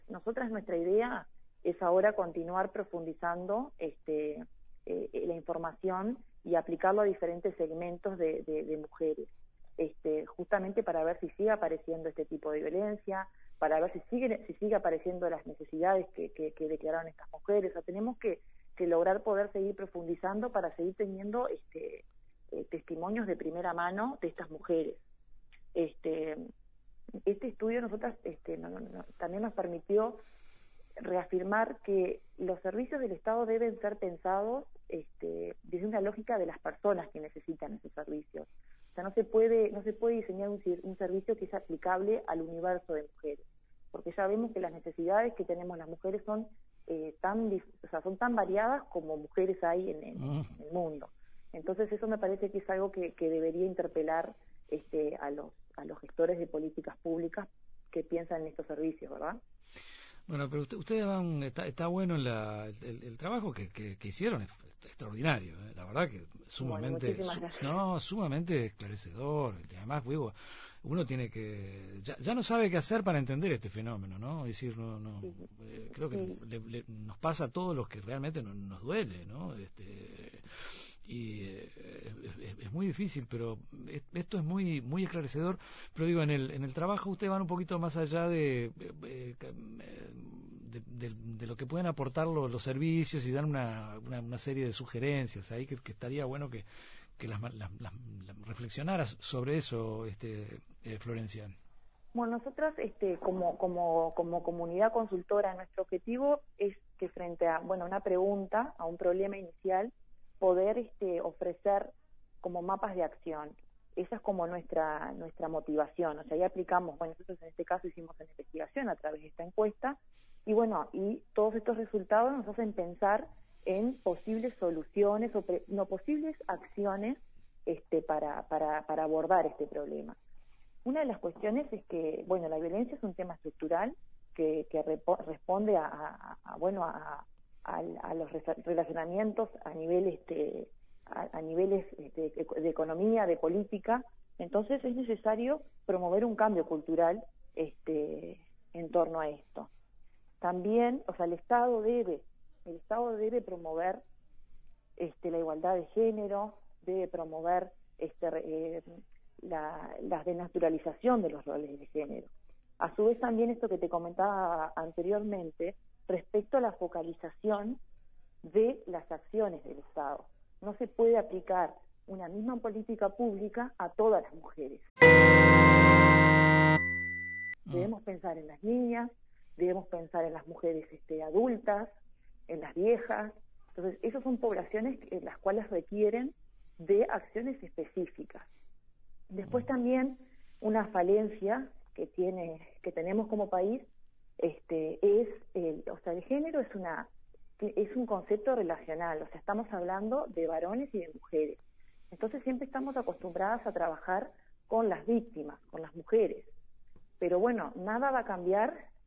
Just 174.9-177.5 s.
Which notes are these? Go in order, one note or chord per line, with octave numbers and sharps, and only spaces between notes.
F2 D#3 B4 C5 B6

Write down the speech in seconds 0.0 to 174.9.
Nosotras nuestra idea es ahora continuar profundizando este, eh, la información y aplicarlo a diferentes segmentos de, de, mujeres, este, justamente para ver si sigue apareciendo este tipo de violencia, para ver si sigue, si sigue apareciendo las necesidades que, que, declararon estas mujeres. O sea, tenemos que, que, lograr poder seguir profundizando para seguir teniendo este, eh, testimonios de primera mano de estas mujeres. Este, este estudio nosotras este, también nos permitió reafirmar que los servicios del Estado deben ser pensados este, desde una lógica de las personas que necesitan esos servicios. O sea, no se puede, no se puede diseñar un, servicio que es aplicable al universo de mujeres, porque ya vemos que las necesidades que tenemos las mujeres son eh, tan, o sea, son tan variadas como mujeres hay en, mm. el mundo. Entonces eso me parece que es algo que, que debería interpelar este, a los a los gestores de políticas públicas que piensan en estos servicios, ¿verdad? Bueno, pero ustedes van, está, está bueno el, trabajo que, que, hicieron, es extraordinario, ¿eh? la verdad que sumamente, no, sumamente esclarecedor. Además, uno tiene que, ya, no sabe qué hacer para entender este fenómeno, ¿no? Es decir, no, no, eh, creo que nos pasa a todos los que realmente nos, duele, ¿no? Este, y eh, es, muy difícil, pero esto es muy muy esclarecedor. Pero digo, en el, en el trabajo ustedes van un poquito más allá de, eh, de, lo que pueden aportar los, servicios y dan una, una, serie de sugerencias ahí que, estaría bueno que, que las, reflexionaras sobre eso, este, eh, Florencia. Bueno, nosotros este, como, como, como comunidad consultora, nuestro objetivo es que frente a bueno una pregunta, a un problema inicial, poder este, ofrecer como mapas de acción. Esa es como nuestra, nuestra motivación. O sea, ahí aplicamos, bueno, nosotros en este caso hicimos una investigación a través de esta encuesta y bueno, y todos estos resultados nos hacen pensar en posibles soluciones o no posibles acciones este, para, para, abordar este problema. Una de las cuestiones es que, bueno, la violencia es un tema estructural que, que responde a, a bueno, a, a, los relacionamientos a nivel este, a, niveles este, de economía, de política. Entonces es necesario promover un cambio cultural este, en torno a esto. También, o sea, el Estado debe, el Estado debe promover este, la igualdad de género, debe promover este, eh, la, la denaturalización de los roles de género. A su vez también esto que te comentaba anteriormente, respecto a la focalización de las acciones del Estado. No se puede aplicar una misma política pública a todas las mujeres.